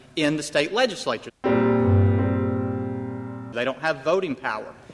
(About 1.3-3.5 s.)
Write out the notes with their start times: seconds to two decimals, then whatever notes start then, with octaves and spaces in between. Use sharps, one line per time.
1.44 A#2 G3 C4
1.80 G2
2.18 A#2 G3 C4